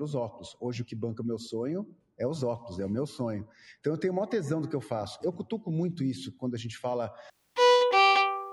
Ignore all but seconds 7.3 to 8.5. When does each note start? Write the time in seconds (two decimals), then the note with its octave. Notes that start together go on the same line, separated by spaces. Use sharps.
7.57 B4
7.93 G4